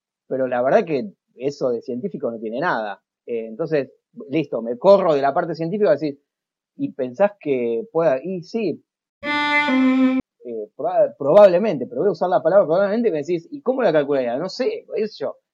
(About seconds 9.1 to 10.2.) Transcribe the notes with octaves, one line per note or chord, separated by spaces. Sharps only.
D4
C4